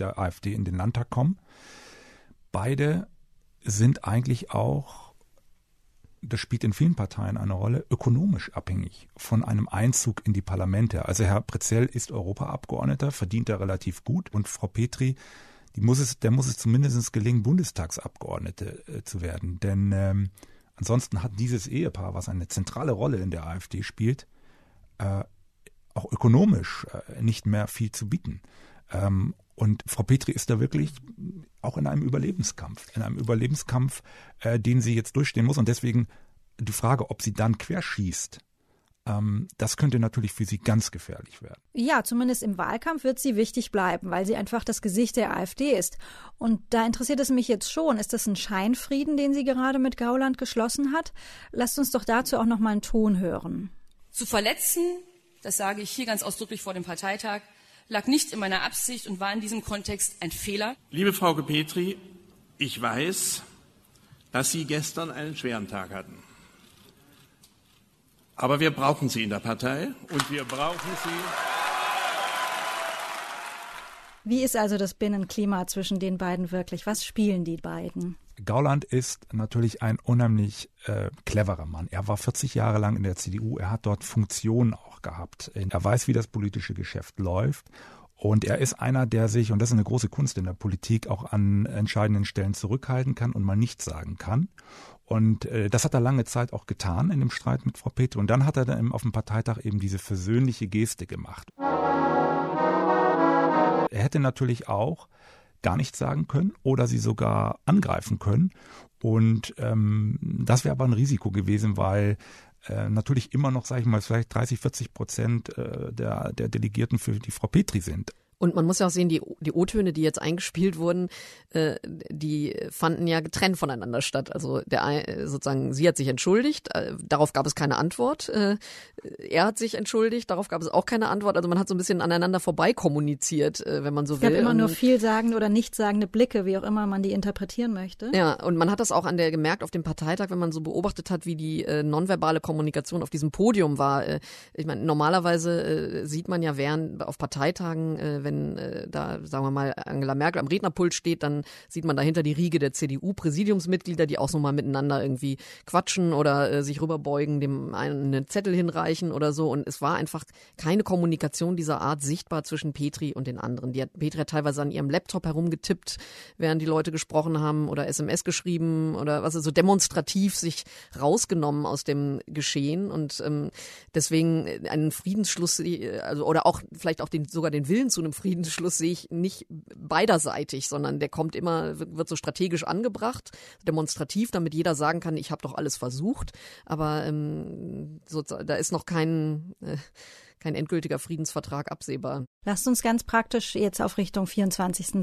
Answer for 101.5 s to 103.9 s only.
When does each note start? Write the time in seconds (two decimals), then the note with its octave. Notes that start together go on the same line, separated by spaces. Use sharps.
101.59 E2 D#3 F#3 C#4
101.71 C4
101.81 C#4
102.54 F#2 E3 C4 D#4
102.86 D#4 F#4
103.17 C#4 E4
103.49 E2 D#3 F#3 C4 D#4
103.72 C4